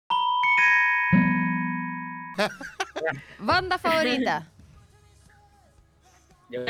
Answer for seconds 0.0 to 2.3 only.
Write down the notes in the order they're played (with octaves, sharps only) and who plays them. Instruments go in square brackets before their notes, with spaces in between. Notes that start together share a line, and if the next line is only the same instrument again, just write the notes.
[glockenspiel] A#5 B5 G7
C#7
G#6 A#6 D#7
[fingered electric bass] F3 G3 B3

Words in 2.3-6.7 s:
que nada. Banda favorita. la